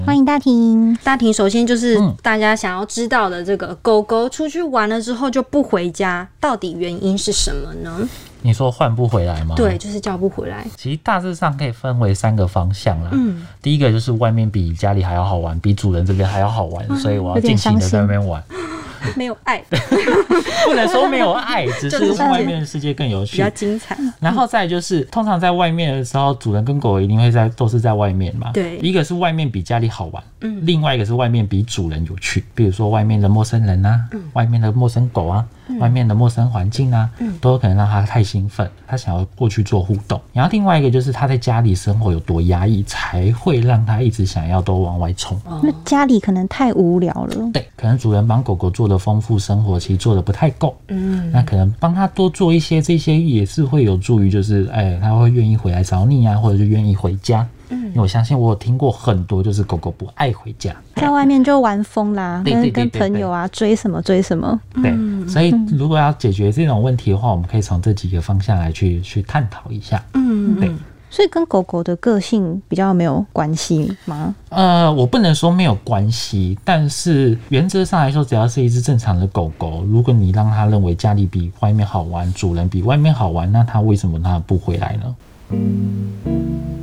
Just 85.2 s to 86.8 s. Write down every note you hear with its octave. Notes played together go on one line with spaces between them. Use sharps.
G#2 G3 A#3
C#2 C#3 E3 A#3 E4